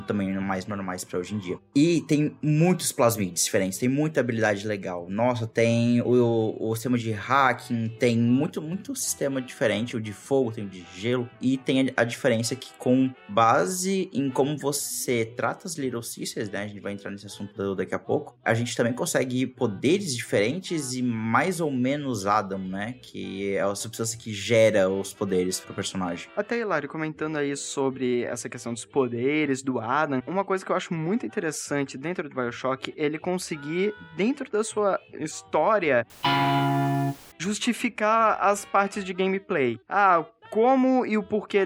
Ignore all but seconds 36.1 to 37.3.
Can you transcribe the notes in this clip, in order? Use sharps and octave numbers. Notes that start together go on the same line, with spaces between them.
C#3 F4 G#5 B5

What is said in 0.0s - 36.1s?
também mais normais pra hoje em dia. E tem muitos plasmids diferentes, tem muita habilidade legal. Nossa, tem o, o sistema de hacking, tem muito, muito sistema diferente, o de fogo, tem o de gelo, e tem a, a diferença que com base em como você trata as Little Sisters, né, a gente vai entrar nesse assunto daqui a pouco, a gente também consegue poderes diferentes e mais ou menos Adam, né, que é a substância que gera os poderes pro personagem. Até Hilário comentando aí sobre essa questão dos poderes do Adam, uma coisa que eu acho muito interessante dentro do Bioshock, ele conseguir, dentro da sua história,